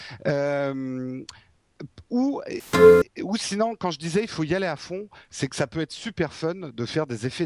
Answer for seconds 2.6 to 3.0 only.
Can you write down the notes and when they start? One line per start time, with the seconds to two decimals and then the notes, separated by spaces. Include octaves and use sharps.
2.73 F2 F4